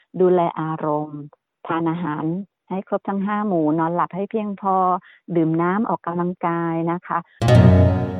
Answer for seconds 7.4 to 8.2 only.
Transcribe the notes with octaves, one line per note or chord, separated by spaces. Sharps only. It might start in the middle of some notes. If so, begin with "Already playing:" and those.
A#2
B2
F#2